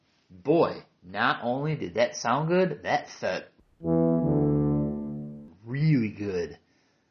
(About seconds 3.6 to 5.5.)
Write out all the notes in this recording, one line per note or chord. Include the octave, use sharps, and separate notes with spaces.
E2 E3
D2 D3